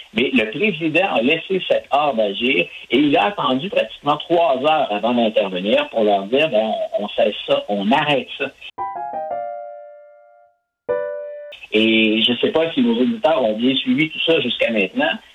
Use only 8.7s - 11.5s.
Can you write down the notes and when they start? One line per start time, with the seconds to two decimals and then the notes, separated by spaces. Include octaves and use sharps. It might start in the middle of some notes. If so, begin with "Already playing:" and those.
8.78 G5 B5
8.95 F5 G#5
9.13 D#5 G5
9.30 D5 F5
10.89 B4 D5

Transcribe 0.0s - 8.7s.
mais le président a laissé cette heure d'agir et il a attendu pratiquement trois heures avant d'intervenir pour leur dire, ben, on, on cesse ça, on arrête ça.